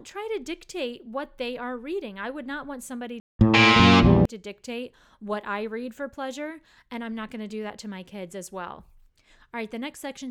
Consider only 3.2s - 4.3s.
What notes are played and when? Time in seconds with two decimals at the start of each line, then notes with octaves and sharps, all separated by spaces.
3.41 A2
3.54 A#2
3.76 F#2 A#3
4.03 A#1 E2 G3